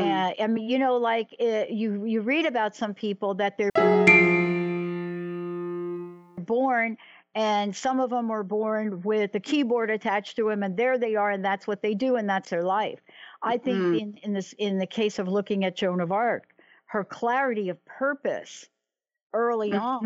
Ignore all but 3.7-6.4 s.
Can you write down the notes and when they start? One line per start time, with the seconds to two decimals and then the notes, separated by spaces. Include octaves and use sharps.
3.75 F#3 G#4 E5
4.07 F3 C7 D7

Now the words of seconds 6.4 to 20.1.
born, and some of them are born with a keyboard attached to them, and there they are, and that's what they do, and that's their life. I think mm-hmm. in, in this in the case of looking at Joan of Arc, her clarity of purpose early mm-hmm.